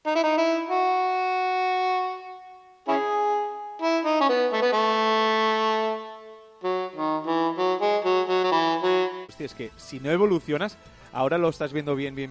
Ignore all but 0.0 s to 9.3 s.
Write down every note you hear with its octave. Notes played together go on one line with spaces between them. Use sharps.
D#4
E4
D#4
E4
F#4
C#4 E4 G#4
E4
D#4
C#4
B3
A3
B3
A3
F#3
D#3
E3
F#3
G#3
F#3
F#3
F#3
E3
F#3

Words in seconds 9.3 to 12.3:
hostia, es que si no evolucionas, ahora lo estás viendo bien, bien,